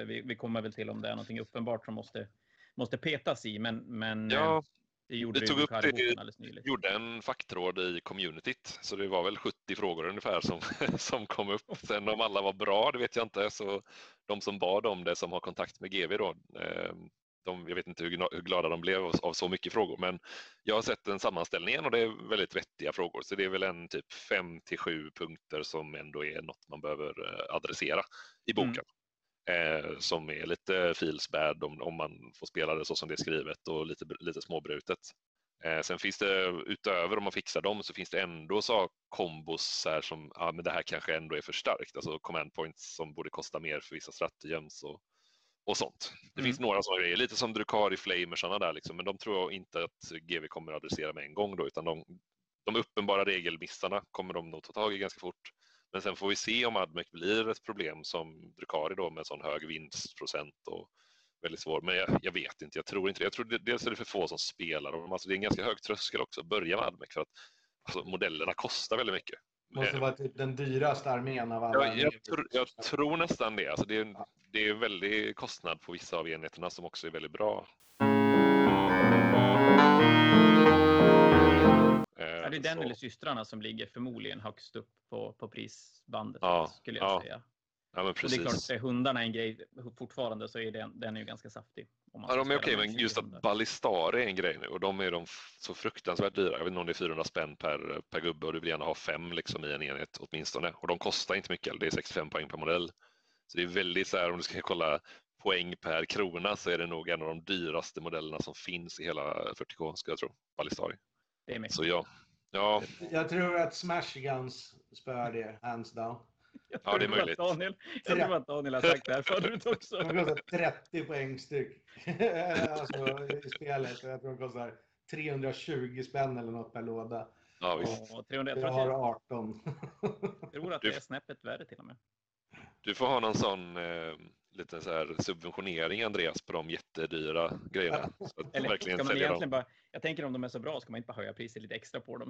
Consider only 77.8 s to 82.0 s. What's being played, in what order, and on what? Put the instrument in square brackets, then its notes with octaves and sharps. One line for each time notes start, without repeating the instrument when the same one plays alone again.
[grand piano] A2 [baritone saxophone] C#3
[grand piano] E3 G3
[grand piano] C2 [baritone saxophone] G2
[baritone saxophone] F#2
[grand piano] A#2 G3 B3
[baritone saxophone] F#2
[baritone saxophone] G2 [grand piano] B2
[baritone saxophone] C#3
[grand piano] G3 B3 D4 F#4
[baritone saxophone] D3
[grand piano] A#2 [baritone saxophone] D#3
[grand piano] F3 A3
[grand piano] F2 [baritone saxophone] D#3
[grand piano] C#3 F3 A#3 D#4
E2
C3 F3 A3 C4